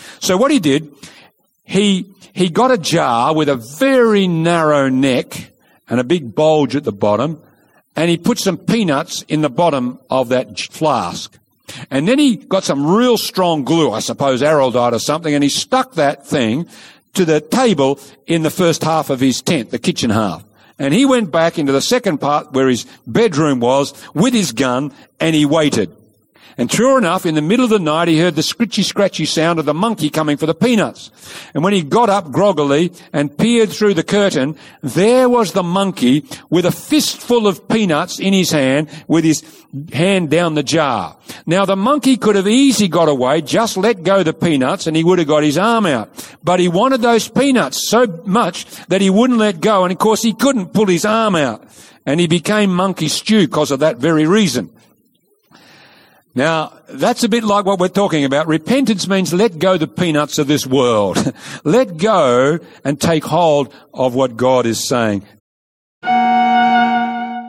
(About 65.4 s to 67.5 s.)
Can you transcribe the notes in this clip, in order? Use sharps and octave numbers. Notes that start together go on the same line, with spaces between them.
A#3 F#5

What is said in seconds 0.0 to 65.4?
So what he did, he, he got a jar with a very narrow neck and a big bulge at the bottom, and he put some peanuts in the bottom of that flask. And then he got some real strong glue, I suppose araldite or something, and he stuck that thing to the table in the first half of his tent, the kitchen half. And he went back into the second part where his bedroom was with his gun and he waited. And sure enough, in the middle of the night, he heard the scritchy scratchy sound of the monkey coming for the peanuts. And when he got up groggily and peered through the curtain, there was the monkey with a fistful of peanuts in his hand with his hand down the jar. Now the monkey could have easily got away, just let go the peanuts and he would have got his arm out. But he wanted those peanuts so much that he wouldn't let go and of course he couldn't pull his arm out. And he became monkey stew because of that very reason. Now, that's a bit like what we're talking about. Repentance means let go the peanuts of this world. let go and take hold of what God is saying.